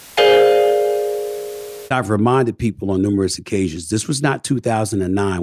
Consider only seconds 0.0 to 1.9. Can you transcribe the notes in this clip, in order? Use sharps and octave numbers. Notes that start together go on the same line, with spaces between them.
G#4 A#4 C5 D5 F5 G#5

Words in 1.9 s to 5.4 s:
I've reminded people on numerous occasions, this was not 2009